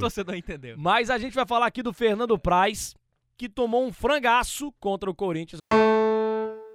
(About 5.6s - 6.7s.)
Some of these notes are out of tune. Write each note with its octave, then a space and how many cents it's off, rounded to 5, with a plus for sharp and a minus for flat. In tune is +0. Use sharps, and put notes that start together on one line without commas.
A3 -10